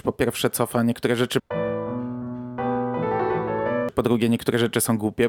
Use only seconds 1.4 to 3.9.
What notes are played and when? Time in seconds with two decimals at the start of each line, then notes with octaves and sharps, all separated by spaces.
1.50 A2 E3 B4 D5
1.86 B2
2.22 B2
2.58 B2 G4 B4
2.94 A2 E3 B4
3.03 A4
3.11 G4
3.19 F#4 A4
3.30 A2 G4 B4
3.34 E3
3.47 A4 C#5
3.58 C#5
3.65 B2 B4 D5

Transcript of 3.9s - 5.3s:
po drugie niektóre rzeczy są głupie,